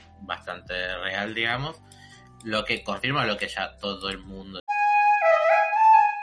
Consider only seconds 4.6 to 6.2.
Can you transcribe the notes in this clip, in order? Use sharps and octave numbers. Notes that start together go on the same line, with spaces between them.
G#5
E5
D#5
E5
G#5
G#5
A5
G#5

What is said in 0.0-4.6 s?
bastante real, digamos. Lo que confirma lo que ya todo el mundo